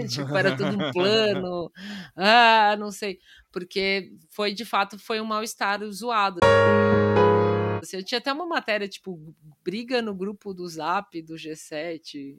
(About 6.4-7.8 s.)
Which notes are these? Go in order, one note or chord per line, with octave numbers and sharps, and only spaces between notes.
G#2 A#4 C#5
G#3
G#2
F3 G#4 B4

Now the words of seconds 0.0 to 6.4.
Tipo, era tudo um plano. Ah, não sei porque foi de fato foi um mal-estar zoado.